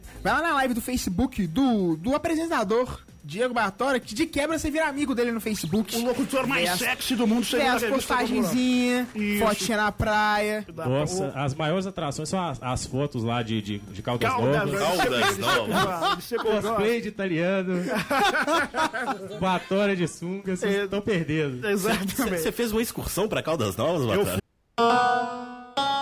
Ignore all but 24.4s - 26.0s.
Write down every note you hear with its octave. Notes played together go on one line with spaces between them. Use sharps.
A#3
B3
C#4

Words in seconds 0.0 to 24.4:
vai lá na live do Facebook do, do apresentador Diego Bartora, que de quebra você vira amigo dele no Facebook. O locutor mais as- sexy do mundo, a as revista postagenzinhas, fotinha na praia. Nossa, O- as maiores atrações são as, as fotos lá de, de, de Caldas Caldas, Novas. Caldas Novas. gosta, ele sempre gosta. Cosplay de italiano. Batória de sunga, vocês É. estão perdendo. Exatamente. Você fez uma excursão pra Caldas Novas, Eu Batata?